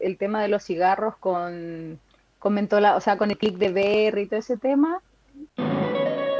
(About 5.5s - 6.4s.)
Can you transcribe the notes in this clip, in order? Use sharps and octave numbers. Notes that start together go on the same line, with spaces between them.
G#2 D#3 F#3 A3 B3
C#4
B4
C#5
D#5
C#5